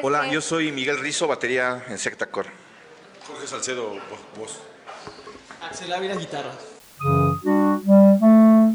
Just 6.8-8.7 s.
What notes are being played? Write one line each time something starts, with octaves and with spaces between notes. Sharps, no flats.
F#2 C#3 E3 D#6
G3 D4 F#4
G3
A3